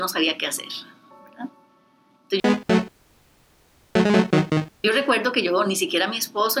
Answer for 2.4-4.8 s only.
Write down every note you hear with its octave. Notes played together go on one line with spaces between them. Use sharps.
G#3 B3
F#3 A3
F#3 A3
G#3
F#3 A3
D#3 F#3
D#3